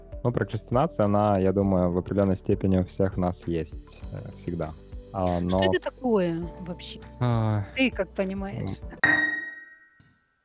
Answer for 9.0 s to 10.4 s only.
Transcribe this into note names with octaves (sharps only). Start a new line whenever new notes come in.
A#6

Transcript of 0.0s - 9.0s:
ну, прокрастинация, она, я думаю, в определенной степени у всех нас есть э, всегда. А, но... Что это такое вообще? А... Ты как понимаешь?